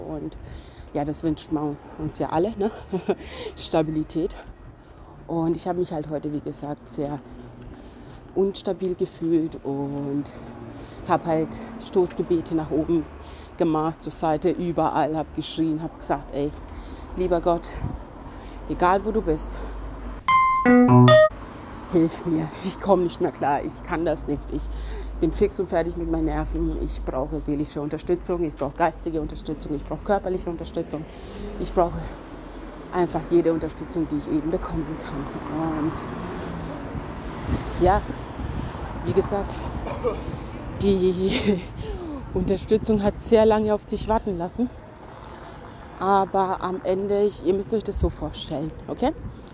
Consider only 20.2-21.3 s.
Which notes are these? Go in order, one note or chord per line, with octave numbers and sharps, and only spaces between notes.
C6
B3
B2
D#5